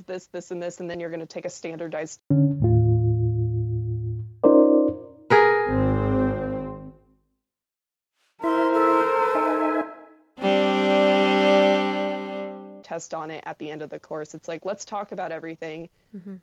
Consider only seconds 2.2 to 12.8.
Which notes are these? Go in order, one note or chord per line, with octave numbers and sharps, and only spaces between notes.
D3 C#4
D#2 A2 F4
C#4 D#4 F4 A#4 C5 D5
G#4 A#4 B4
G#1 C4
E4 A#4 C5 E5 C6
A4
D#4 E5 G#5
G3 C4 D4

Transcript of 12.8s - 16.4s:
test on it at the end of the course. It's like, let's talk about everything mm-hmm.